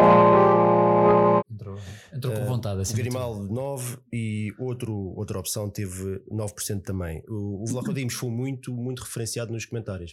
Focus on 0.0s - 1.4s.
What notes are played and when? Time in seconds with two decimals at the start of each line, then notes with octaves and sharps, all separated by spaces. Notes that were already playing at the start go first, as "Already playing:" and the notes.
Already playing: A#2 F3 G#3
0.31 G4
1.04 G#4